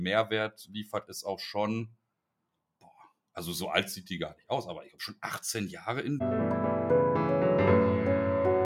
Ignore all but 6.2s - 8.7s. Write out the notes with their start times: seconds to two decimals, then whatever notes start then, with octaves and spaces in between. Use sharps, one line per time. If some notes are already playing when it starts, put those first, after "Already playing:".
Already playing: G2 B2 E5
6.31 A3
6.39 E3 G3
6.51 E4
6.64 E3 G3
6.90 C#3 E3 B4
7.15 C#3 E3
7.29 C#4
7.42 D3 F#3
7.58 G2
7.67 F#2 A2 B4
8.06 C#4
8.45 F#4